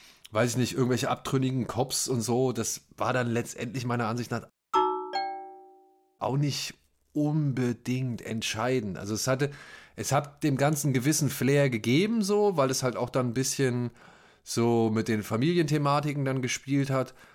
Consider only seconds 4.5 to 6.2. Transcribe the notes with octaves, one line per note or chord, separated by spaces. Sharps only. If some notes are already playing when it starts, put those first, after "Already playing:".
D#4 F#4 A#5 D6 E6
D5 G5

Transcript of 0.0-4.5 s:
weiß ich nicht, irgendwelche abtrünnigen Cops und so, das war dann letztendlich meiner Ansicht nach